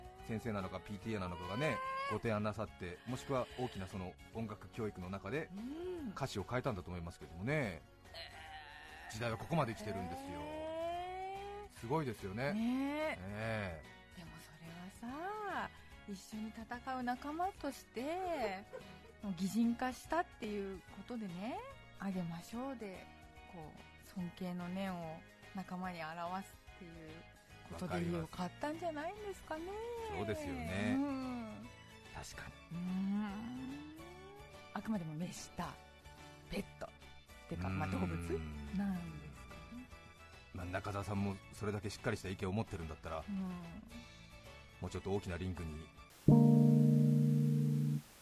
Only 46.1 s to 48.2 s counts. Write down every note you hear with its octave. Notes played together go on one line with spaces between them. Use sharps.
D3 G#3 A#3